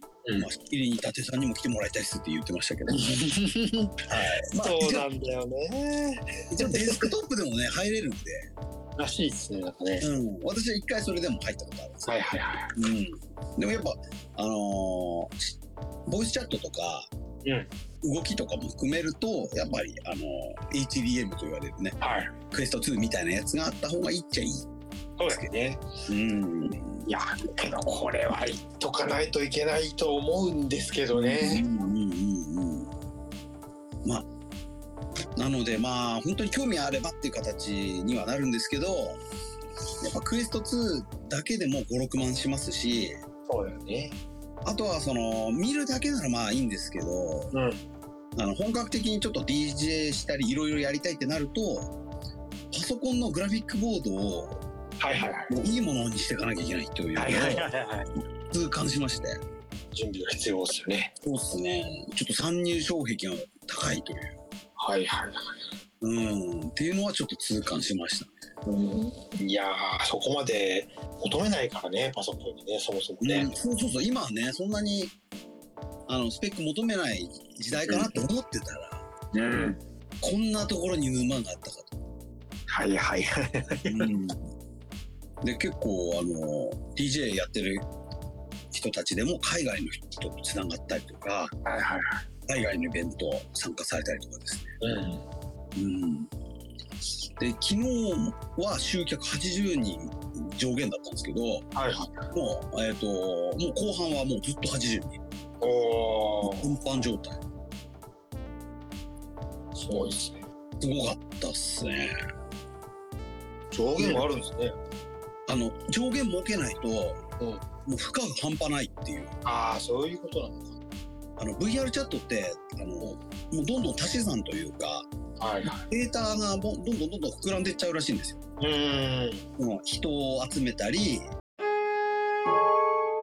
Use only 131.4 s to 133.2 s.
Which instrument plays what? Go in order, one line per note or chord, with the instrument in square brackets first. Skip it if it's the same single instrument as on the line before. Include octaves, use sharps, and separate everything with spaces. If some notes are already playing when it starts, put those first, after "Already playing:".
[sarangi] G#4
[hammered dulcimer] A4 D#5 [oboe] C#6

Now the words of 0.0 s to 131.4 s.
うんまあ、スッキリに伊達さんにも来てもらいたいっすって言ってましたけど、 はい。まあ、そうなんだよね一応デスクトップでもね、入れるんで、らしいですね、なんかね。うん、私は一回それでも入ったことあるんですよ。はいはいはうん、でもやっぱあのーしボイスチャットとか、動きとかも含めるとやっぱりあのー HDM と言われるねい。はい。クエスト2みたいなやつがあった方がいいっちゃいい。そうですね。うんいや、けどこれは言っとかないといけないと思うんですけどうんね。うんうんうんまあ なのでまあ本当に興味あればっていう形にはなるんですけどやっぱクエスト2だけでも56万しますし そうだよね。あとはその見るだけならまあいいんですけどうん。あの本格的にちょっと DJ したりいろいろやりたいってなると パソコンのグラフィックボードをはいはいはい。もういいものにしていかなきゃいけないというはいはいはいはい。痛感しまして準備が必要ですよね。そうっすねちょっと参入障壁が高いというはいはいはい。うんっていうのはちょっと痛感しましたね。いやー、そこまで求めないからね、パソコンにね、そもそもね。うんそうそうそう今はねそんなにあのスペック求めない時代かなと思ってたら、うん。こんなところに沼があったかと。はいはいはい。で結構あの DJ やってる 人たちでも海外の人とつながったりとかはいはい。海外のイベント参加されたりとかですね。うん。うん、で昨日は集客80人 上限だったんですけどもはいはい。う,、えー、ともう後半はもうずっと80人 おー、運搬状態すごいですね。すごかったっすね。上限もあるんですね。あの上限設けないと、うんもう負荷が半端ないっていうああ、そういうことなのか。あの VR チャットってあのも うどんどん足し算というかはいはい。データがどんどんどんどん膨らんでいっちゃうらしいんですよ。うーん。人を集めたり